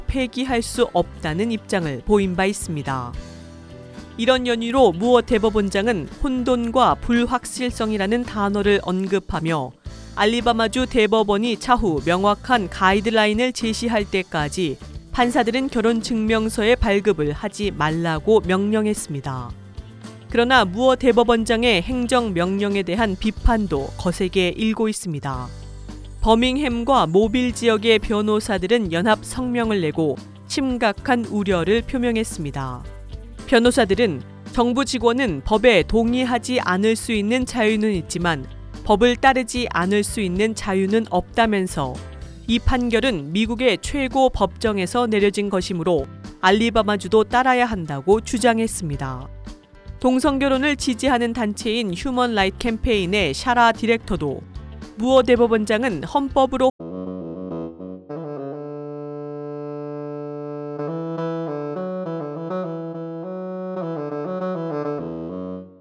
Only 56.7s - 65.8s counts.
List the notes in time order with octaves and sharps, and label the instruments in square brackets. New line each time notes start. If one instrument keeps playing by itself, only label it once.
[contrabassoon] E2
F#2
F#2
E2
F#2
E2
F#2
D3
E3
D3
C#3
D3
D3
E3
E3
D3
F#3
E3
D3
E3
F#3
E3
E3
F#3
F#3
E3
D3
D3
F#3
F#3
E3
D3
D3
E2
F#2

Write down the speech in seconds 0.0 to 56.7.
폐기할 수 없다는 입장을 보인 바 있습니다. 이런 연유로 무어 대법원장은 혼돈과 불확실성이라는 단어를 언급하며 알리바마주 대법원이 차후 명확한 가이드라인을 제시할 때까지 판사들은 결혼 증명서의 발급을 하지 말라고 명령했습니다. 그러나 무어 대법원장의 행정 명령에 대한 비판도 거세게 일고 있습니다. 버밍햄과 모빌 지역의 변호사들은 연합 성명을 내고 심각한 우려를 표명했습니다. 변호사들은 정부 직원은 법에 동의하지 않을 수 있는 자유는 있지만 법을 따르지 않을 수 있는 자유는 없다면서 이 판결은 미국의 최고 법정에서 내려진 것이므로 알리바마주도 따라야 한다고 주장했습니다. 동성결혼을 지지하는 단체인 휴먼 라이트 캠페인의 샤라 디렉터도 무어 대법원장은 헌법으로